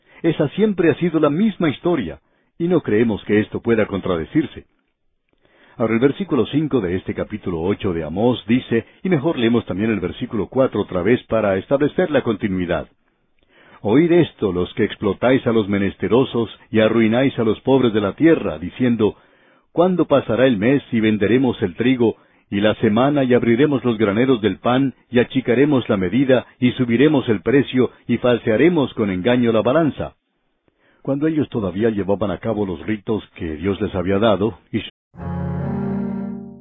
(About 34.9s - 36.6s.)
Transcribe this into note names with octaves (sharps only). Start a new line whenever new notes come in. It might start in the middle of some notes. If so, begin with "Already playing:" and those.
F2 C#3
G3 A#3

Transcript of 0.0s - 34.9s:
Esa siempre ha sido la misma historia, y no creemos que esto pueda contradecirse. Ahora el versículo cinco de este capítulo ocho de Amós dice, y mejor leemos también el versículo cuatro otra vez para establecer la continuidad. Oíd esto los que explotáis a los menesterosos y arruináis a los pobres de la tierra, diciendo, ¿Cuándo pasará el mes y venderemos el trigo y la semana y abriremos los graneros del pan, y achicaremos la medida, y subiremos el precio, y falsearemos con engaño la balanza. Cuando ellos todavía llevaban a cabo los ritos que Dios les había dado, y si